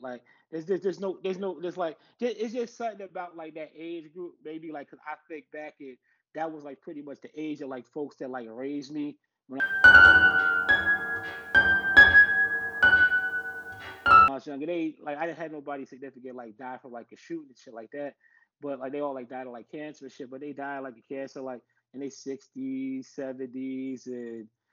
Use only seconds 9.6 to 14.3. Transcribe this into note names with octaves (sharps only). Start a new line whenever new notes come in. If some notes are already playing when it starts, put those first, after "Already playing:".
Already playing: G6
F#6
F6
F#6
G#6
G6
G#6
F#6
F6
E6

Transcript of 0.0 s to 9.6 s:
Like, there's there's, there's no there's no there's like it's just something about like that age group. Maybe like, cause I think back it that was like pretty much the age of like folks that like raised me when